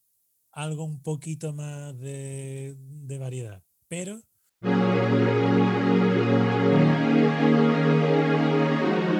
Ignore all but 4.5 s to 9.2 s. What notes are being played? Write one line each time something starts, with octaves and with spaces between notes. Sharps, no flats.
A#2 F#3 A#3 C#4 G#4
D#3 A#3 C#4 G#4
F3 G#3 D#4 F#4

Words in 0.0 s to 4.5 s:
algo un poquito más de, de variedad. Pero,